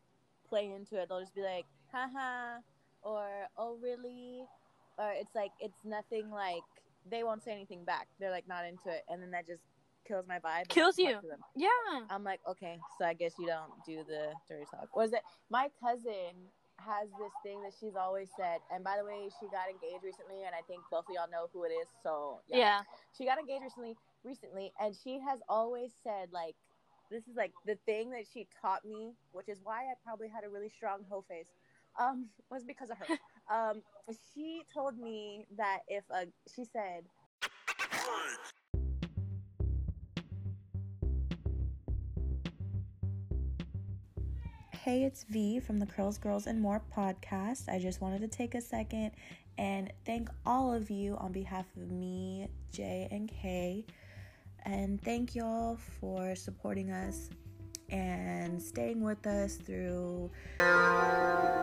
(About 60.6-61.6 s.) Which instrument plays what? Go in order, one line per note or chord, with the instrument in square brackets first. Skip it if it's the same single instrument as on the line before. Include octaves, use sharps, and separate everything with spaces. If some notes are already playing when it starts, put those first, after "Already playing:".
Already playing: [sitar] F3 [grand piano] B4
[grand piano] A#4
F#4
F4
F#4
F4